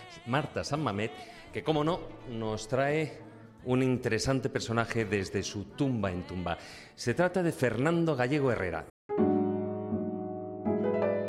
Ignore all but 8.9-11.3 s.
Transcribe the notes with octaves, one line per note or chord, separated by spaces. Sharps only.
G#4
G#2 F#3 D4 F#4
G#2 F#3
G#2 F#3 E4 G#4
G#4 B4
E5
B4 D5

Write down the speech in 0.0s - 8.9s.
Marta San Mamet, que como no nos trae un interesante personaje desde su tumba en tumba. Se trata de Fernando Gallego Herrera.